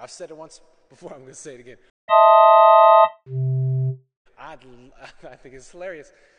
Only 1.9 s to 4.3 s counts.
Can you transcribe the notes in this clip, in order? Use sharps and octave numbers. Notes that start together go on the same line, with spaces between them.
D#5 E5 A5 C6 D#6
C3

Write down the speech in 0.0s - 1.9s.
I've said it once before, I'm going to say it again.